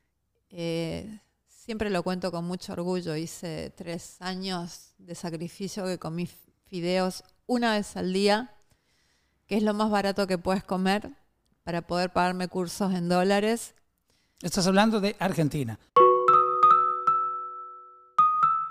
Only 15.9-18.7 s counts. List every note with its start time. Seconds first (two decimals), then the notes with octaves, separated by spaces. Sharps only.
15.96 F#4 B4 C#6
16.28 E6
16.33 D#6
16.63 D#6
16.71 E6
17.07 E6
18.18 D#6
18.43 E6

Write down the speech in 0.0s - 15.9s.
Eh, siempre lo cuento con mucho orgullo. Hice tres años de sacrificio que comí fideos una vez al día, que es lo más barato que puedes comer para poder pagarme cursos en dólares. Estás hablando de Argentina.